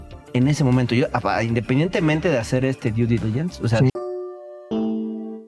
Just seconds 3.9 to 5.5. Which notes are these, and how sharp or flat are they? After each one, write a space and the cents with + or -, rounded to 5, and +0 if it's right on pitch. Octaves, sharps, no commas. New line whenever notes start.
F#4 -35 D5 +15
A3 +10 E4 -30 G4 +0